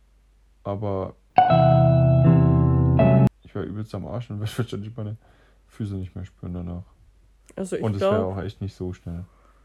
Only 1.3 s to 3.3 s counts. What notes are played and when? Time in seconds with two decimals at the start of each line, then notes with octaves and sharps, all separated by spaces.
1.38 F#5
1.50 E2 C3 E3 E5
2.25 E2 C3 E3
2.99 C2 C3 F#3 A3 C#4 E5